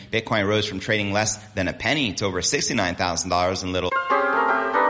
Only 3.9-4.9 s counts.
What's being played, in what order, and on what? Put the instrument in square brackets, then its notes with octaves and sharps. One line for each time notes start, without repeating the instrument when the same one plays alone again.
[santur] C5 F5
C4 C#4 G4 G#4
A3 A#4
G4 E5 G5
D4 D#4 B4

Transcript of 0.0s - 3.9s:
Bitcoin rose from trading less than a penny to over 69 $69,000 in a little